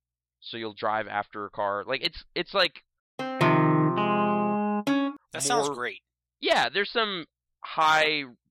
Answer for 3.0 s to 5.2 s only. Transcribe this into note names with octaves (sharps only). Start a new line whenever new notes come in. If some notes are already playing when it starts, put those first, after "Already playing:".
C4
C3 D#3 F3
G#3
C#4